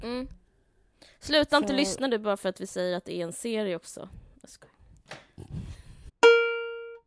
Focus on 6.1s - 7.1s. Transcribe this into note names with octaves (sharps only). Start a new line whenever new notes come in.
A#4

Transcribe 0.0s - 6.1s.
Mm. Sluta inte Så- lyssna du bara för att vi säger att det är en serie också. Jag skojar.